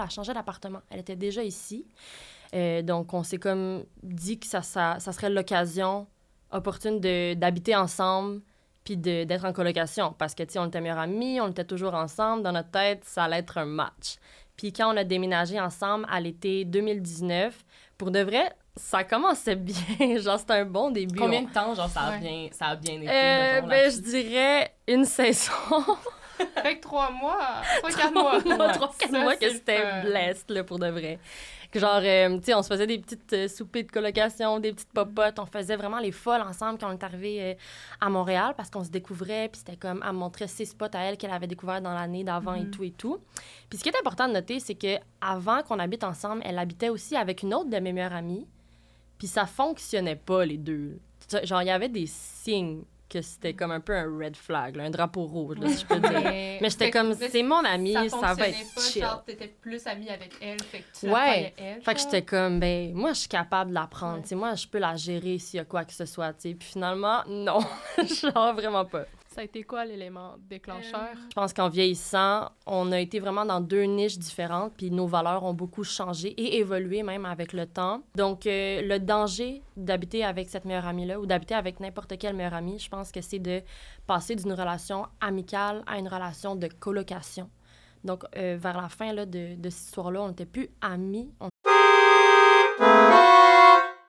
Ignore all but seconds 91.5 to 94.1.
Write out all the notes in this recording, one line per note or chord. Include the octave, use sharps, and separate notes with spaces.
G4 G#4 A#4 C5 D#6
A3 A#3 C4 G#4 B4
F4 F#4 C5 F5 B5 C#6